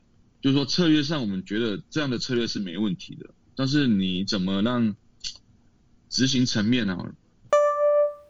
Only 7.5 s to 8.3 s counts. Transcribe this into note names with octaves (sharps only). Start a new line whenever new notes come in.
D5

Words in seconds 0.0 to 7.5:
就是说策略上，我们觉得这样的策略是没问题的。但是你怎么让执行层面呢？